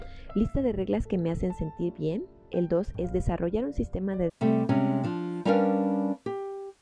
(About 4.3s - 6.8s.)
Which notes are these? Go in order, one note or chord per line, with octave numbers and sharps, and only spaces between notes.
C3 G3 A3
C3 G3 G#3 C#4
F3 D4
G3 C#4 D4 A#4 B4 F5
G4